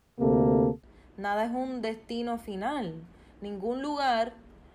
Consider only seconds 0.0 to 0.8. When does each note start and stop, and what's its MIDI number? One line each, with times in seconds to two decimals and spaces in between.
0.20 0.69 38
0.20 0.69 48
0.20 0.69 58
0.20 0.69 69